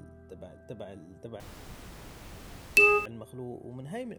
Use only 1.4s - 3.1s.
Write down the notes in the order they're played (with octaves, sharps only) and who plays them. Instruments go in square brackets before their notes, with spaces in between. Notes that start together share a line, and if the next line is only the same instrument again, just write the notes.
[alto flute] G#4 [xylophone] E7